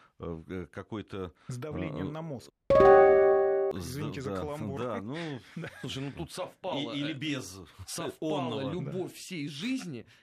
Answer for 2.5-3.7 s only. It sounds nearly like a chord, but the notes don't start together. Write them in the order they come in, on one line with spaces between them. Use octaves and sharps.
C#5 D#5 G4 F#5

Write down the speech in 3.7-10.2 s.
Извините за да, каламбур. Да, ну Слушай, ну тут совпало. и- или э, без совпала любовь всей жизни